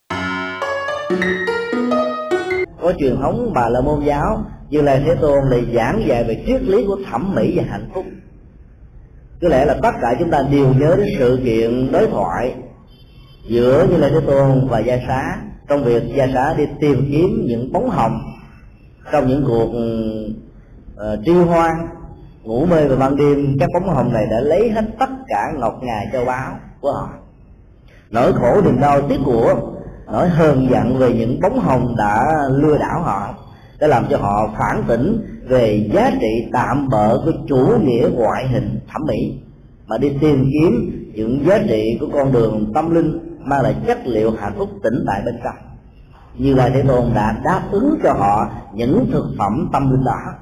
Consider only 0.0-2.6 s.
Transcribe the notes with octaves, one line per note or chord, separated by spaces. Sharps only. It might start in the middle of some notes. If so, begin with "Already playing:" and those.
F#2
C#5
D5
F#3
A#6
A#4
B3
D#5
F#4
C7